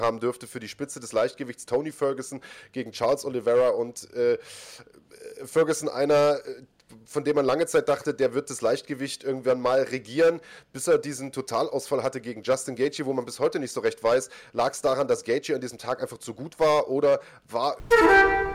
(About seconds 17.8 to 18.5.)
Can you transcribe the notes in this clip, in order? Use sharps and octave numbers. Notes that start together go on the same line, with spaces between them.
A#4
A4
E4
G4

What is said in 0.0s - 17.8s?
haben dürfte für die Spitze des Leichtgewichts. Tony Ferguson gegen Charles Oliveira und äh, Ferguson einer, äh, von dem man lange Zeit dachte, der wird das Leichtgewicht irgendwann mal regieren, bis er diesen Totalausfall hatte gegen Justin Gaethje, wo man bis heute nicht so recht weiß, lag es daran, dass Gaethje an diesem Tag einfach zu gut war oder war